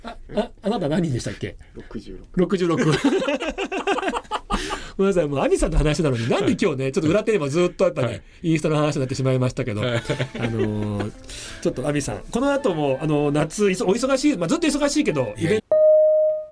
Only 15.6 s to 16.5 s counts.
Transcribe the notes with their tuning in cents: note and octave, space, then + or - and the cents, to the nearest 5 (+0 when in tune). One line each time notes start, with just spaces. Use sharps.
D#5 -10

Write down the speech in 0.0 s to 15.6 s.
あ、あ、あなた何人でしたっけ？66 66 ごめんなさい、もうアミさんの話なのに、なんで今日ね、ちょっと裏テーマずっとやっぱね、はい。インスタの話になってしまいましたけど、あのーちょっとアミさん、この後も、あの夏、いそお忙しい、まあ、ずっと忙しいけど、イいやいやいや。